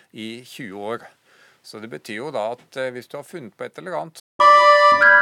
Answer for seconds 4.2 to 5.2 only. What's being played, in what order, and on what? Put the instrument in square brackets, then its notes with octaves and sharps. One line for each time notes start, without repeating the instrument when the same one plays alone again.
[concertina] D5 B5 [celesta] D6
[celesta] F6 G6 G#6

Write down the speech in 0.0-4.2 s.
i 20 år. Så det betyr jo da at eh, hvis du har funnet på et eller annet